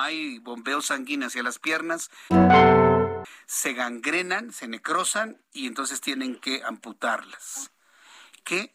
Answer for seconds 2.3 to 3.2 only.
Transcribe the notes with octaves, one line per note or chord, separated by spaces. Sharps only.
F#2 B3 E4 C#5
C3 A4 F#5 C6